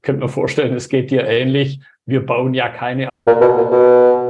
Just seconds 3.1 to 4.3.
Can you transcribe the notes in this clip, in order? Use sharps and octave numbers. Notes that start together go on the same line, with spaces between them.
A#2
B2
A#2
B2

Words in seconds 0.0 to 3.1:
könnte mir vorstellen, es geht dir ähnlich, wir bauen ja keine